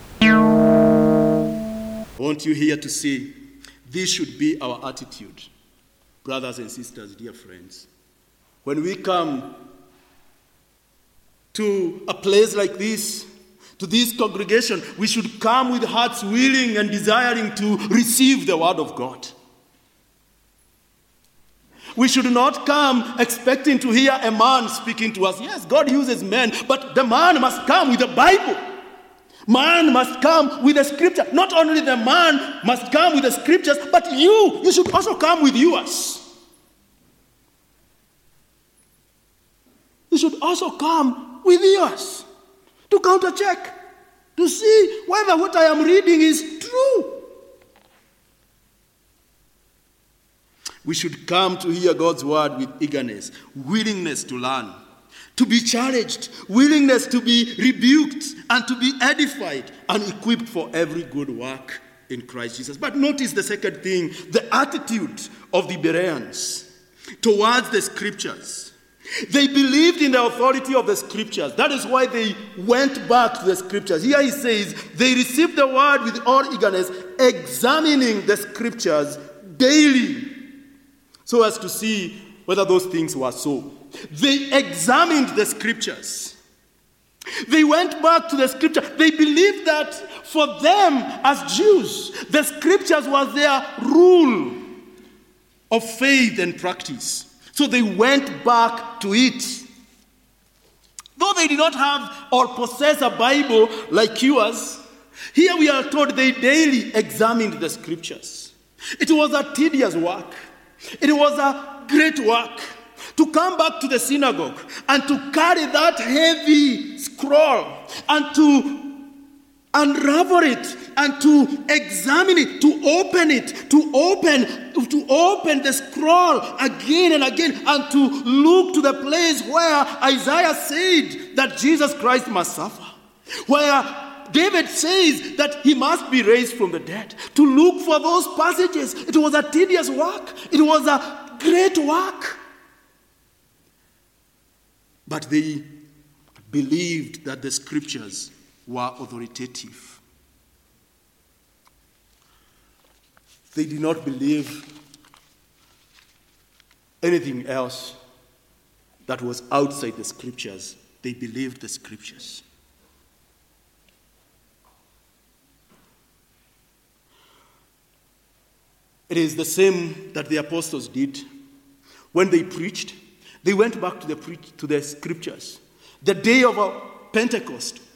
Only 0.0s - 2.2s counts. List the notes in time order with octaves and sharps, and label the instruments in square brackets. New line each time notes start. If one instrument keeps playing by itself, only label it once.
[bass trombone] D#3 [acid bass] A3